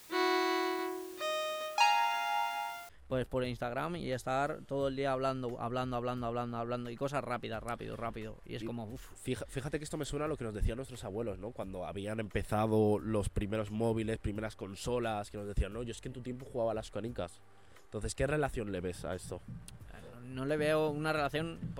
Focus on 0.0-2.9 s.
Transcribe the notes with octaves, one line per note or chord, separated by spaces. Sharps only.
E4 F#4
D#5
F5 G#5 A#5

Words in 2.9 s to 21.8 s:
Pues por Instagram y estar todo el día hablando, hablando, hablando, hablando, hablando y cosas rápidas, rápido, rápido. Y es como, uff. Fíjate que esto me suena a lo que nos decían nuestros abuelos, ¿no? Cuando habían empezado los primeros móviles, primeras consolas, que nos decían, no, yo es que en tu tiempo jugaba a las canicas. Entonces, ¿qué relación le ves a esto? no le veo una relación,